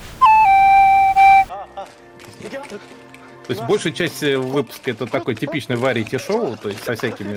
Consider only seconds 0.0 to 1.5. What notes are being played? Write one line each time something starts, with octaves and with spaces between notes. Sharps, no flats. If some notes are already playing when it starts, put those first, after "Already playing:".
C6
A5
G5
G5